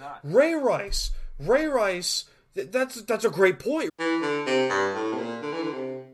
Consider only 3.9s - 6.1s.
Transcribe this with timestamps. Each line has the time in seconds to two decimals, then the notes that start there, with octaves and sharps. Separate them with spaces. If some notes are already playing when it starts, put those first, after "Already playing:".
3.99 E3
4.22 D3
4.46 C3
4.70 G2
4.94 A2
5.13 C3
5.17 A#2
5.42 D3
5.52 E3
5.62 D3
5.73 C3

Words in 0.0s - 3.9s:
not. Ray Rice. Ray Rice. th- That's that's a great point.